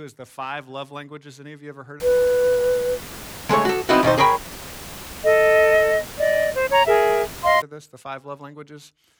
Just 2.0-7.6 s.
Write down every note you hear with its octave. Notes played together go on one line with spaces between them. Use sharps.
B4
D3 G#3 A3 C#5
F#4 A4
B3 C4 D#4 E4 F#4
D#2 B2 D#4 C5
G#4 A#4 C#5 G5 B5
A4 D#5
D5 D#5
C5
C#5 A#5
G#4 A#4 E5
D#5 F5 C6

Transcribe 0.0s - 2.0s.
is the five love languages. Any of you ever heard